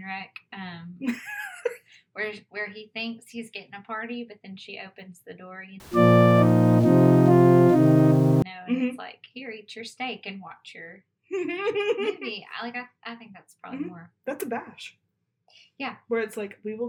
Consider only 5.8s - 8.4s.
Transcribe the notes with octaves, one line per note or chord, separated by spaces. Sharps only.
A#2 F3 D5
D#4
C3 F3 D#4
F4
C3 D#3 D#4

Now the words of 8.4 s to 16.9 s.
know, and Mhm. it's like, here, eat your steak and watch your movie. I like I, I think that's probably Mhm. more. That's a bash. Yeah. Where it's like, we will